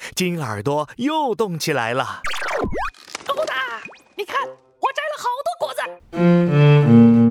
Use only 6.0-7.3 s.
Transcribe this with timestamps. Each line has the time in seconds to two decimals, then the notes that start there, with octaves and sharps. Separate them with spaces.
6.15 F3
6.51 D3
6.87 A#2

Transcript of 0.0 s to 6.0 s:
金耳朵又动起来了。咕咕哒，你看我摘了好多果子。